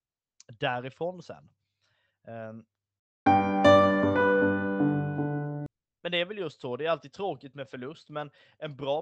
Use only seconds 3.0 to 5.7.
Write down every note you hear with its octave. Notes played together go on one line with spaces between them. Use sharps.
G2 G5
G2 D5
G2
B4
G2
D3
D3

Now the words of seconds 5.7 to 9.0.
men det är väl just så, det är alltid tråkigt med förlust, men en bra